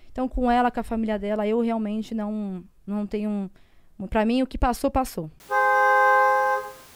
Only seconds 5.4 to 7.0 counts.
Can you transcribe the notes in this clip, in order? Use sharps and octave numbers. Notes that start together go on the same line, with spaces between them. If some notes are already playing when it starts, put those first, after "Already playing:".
G#4 C5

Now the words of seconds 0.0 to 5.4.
Então, com ela, com a família dela, eu realmente não, não tenho... Um, para mim, o que passou, passou.